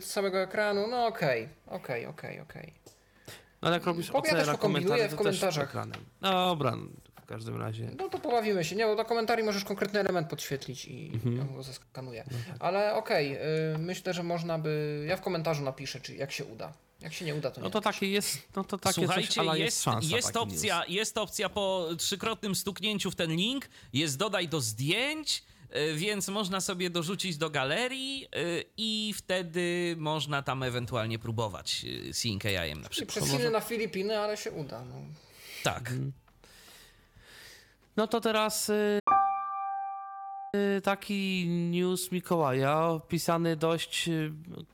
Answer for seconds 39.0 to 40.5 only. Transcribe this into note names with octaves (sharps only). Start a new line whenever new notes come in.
G5 D6